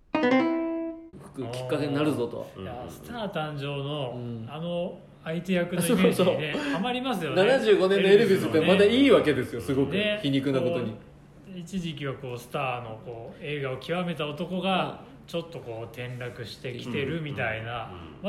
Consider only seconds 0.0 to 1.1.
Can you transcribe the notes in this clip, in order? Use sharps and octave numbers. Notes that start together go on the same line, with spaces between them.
D#4
B3
C4
E4